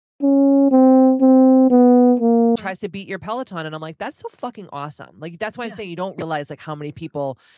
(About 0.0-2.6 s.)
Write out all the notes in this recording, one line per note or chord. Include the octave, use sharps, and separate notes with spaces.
C#4
C4
C4
B3
A#3